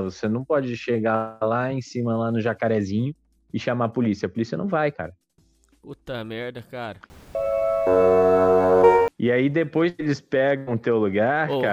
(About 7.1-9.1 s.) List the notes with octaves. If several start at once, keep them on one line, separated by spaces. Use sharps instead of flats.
C#5 E5
F#2
A#4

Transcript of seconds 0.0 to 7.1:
Você não pode chegar lá em cima, lá no jacarezinho, e chamar a polícia. A polícia não vai, cara. Puta merda, cara.